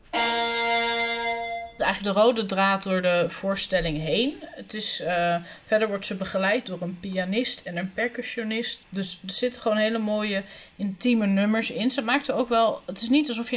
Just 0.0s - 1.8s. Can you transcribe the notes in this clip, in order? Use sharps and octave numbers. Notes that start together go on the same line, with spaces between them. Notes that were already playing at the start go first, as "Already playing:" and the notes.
A#3 F5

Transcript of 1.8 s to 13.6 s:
eigenlijk de rode draad door de voorstelling heen. Het is, uh, verder wordt ze begeleid door een pianist en een percussionist. Dus er zitten gewoon hele mooie intieme nummers in. Ze er ook wel. Het is niet alsof je